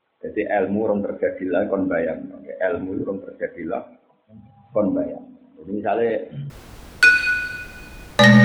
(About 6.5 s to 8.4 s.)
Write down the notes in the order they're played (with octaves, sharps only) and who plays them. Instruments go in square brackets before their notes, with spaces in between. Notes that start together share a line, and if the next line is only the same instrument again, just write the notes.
[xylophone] F#6 D#7
[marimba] B2 G#3 A3 [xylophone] D5 A#6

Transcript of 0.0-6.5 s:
Jadi ilmu orang terjadi lah kon bayang, ilmu orang terjadi lah kon bayang. Jadi misalnya